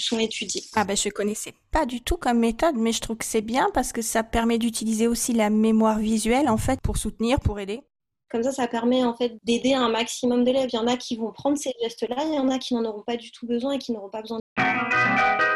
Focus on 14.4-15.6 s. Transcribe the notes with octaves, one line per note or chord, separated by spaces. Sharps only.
A2 C3 F#3 A3 A#4 F#5
A#3 B3
B2 D#4 F#4 B4
G3 A3 A#3 C4
G#4 B4 D#5 E5 F#5 G5
E4 G#4 B4 C5 D#5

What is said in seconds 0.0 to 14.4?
son étudié. Ah ben, je connaissais pas du tout comme méthode, mais je trouve que c'est bien parce que ça permet d'utiliser aussi la mémoire visuelle, en fait, pour soutenir, pour aider. Comme ça, ça permet en fait d'aider un maximum d'élèves. Il y en a qui vont prendre ces gestes-là, il y en a qui n'en auront pas du tout besoin et qui n'auront pas besoin